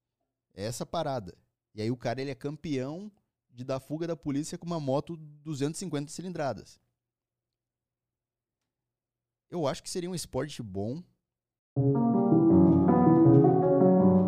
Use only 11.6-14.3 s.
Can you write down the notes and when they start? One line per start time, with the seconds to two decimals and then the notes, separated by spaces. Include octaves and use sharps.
11.76 C#3
11.95 A#3
12.13 G3
12.32 E3
12.50 F#2
12.69 F#2
12.88 B3
13.06 E3
13.25 C#3
13.44 F#4
13.62 C#4
13.81 F#3
14.00 G2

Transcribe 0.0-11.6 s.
É essa parada. E aí o cara ele é campeão de dar fuga da polícia com uma moto 250 cilindradas. Eu acho que seria um esporte bom.